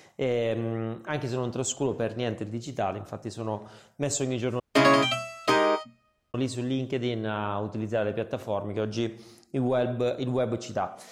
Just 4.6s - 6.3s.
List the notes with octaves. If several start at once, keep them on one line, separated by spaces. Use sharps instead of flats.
C#3 G#3 C#4 E4 D#5
C#5
D#5
G5
E5
G#3 D#4 G4 A#4 D#5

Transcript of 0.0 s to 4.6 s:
e, ehm, anche se non trascuro per niente il digitale, infatti sono messo ogni giorno